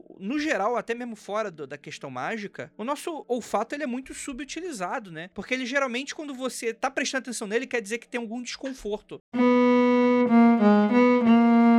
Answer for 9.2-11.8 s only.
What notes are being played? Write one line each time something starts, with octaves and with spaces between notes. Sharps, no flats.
B3
A#3
G#3
B3
A#3